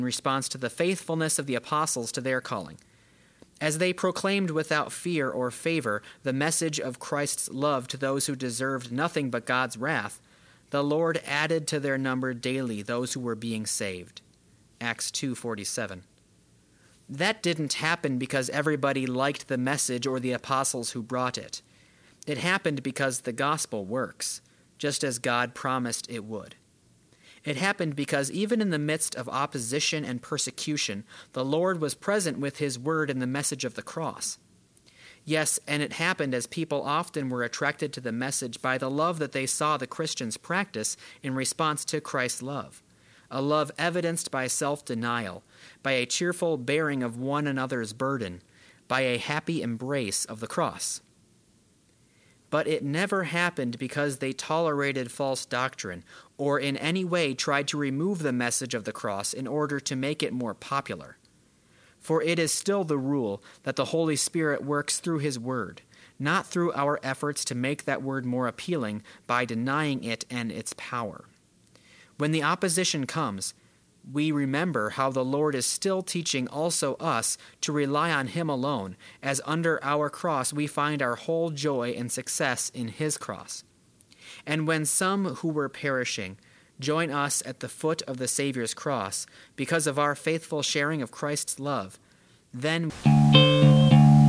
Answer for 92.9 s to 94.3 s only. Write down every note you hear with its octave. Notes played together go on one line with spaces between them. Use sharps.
D2
D3 C5
D2
D2